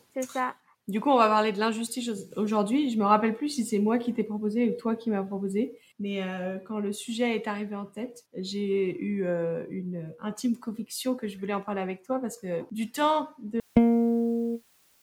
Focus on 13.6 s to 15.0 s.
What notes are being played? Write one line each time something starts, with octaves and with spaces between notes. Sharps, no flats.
A#3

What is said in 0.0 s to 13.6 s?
C'est ça. Du coup, on va parler de l'injustice aujourd'hui. Je me rappelle plus si c'est moi qui t'ai proposé ou toi qui m'as proposé. Mais euh, quand le sujet est arrivé en tête, j'ai eu une intime conviction que je voulais en parler avec toi parce que du temps de